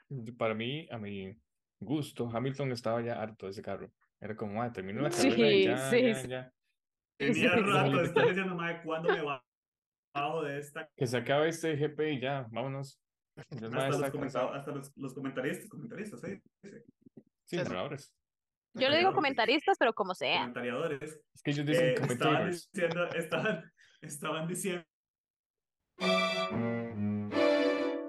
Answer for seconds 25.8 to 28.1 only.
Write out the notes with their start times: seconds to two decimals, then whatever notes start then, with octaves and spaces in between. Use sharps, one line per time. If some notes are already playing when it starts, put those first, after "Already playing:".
26.01 F#3 F#4 E5 D6
26.52 A#2
26.95 G#2
27.33 C#4 D4 E4 F#4 B4 D5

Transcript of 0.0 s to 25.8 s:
para mí, a mi gusto, Hamilton estaba ya harto de ese carro. Era como, ah, termino la carrera y Sí, ya, sí, ya, sí, ya. sí, Tenía sí. rato estar diciendo, madre, ¿cuándo me bajo de esta? que se acabe este GP y ya, vámonos. Ya mae Hasta los, está comenta- cansado. hasta los, los comentaristas, comentaristas, ¿eh? Sí, narradores. Yo le digo comentaristas, pero como sea. Comentariadores. Es que ellos dicen Eh, estaban diciendo, estaban, estaban diciendo